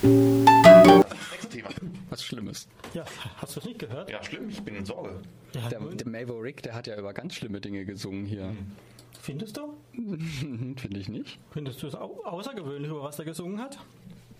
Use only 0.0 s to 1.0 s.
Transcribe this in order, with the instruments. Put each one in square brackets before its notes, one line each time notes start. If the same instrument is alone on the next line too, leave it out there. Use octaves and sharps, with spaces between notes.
[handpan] A#2 C#4 G4
[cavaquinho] A5
[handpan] F3 F#3 D4 [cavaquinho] E5 D#6
[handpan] D4 G4 A#4 [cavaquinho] C#5 G5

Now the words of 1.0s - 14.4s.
Das ist das nächste Thema. Was Schlimmes. Ja, hast du es nicht gehört? Ja, schlimm, ich bin in Sorge. Ja, Der, der Maverick, der hat ja über ganz schlimme Dinge gesungen hier. Findest du? Finde ich nicht. Findest du es au außergewöhnlich, über was er gesungen hat?